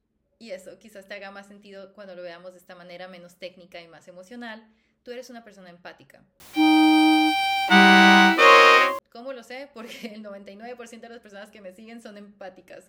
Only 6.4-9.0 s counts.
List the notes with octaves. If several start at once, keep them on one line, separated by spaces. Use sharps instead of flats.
D#4 G5
G3 G#3 E4 G4 F#5 A#5
C4 C#4 F#4 A#4 C#5 D#5 C6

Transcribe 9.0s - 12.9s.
¿Cómo lo sé? Porque el 99% de las personas que me siguen son empáticas.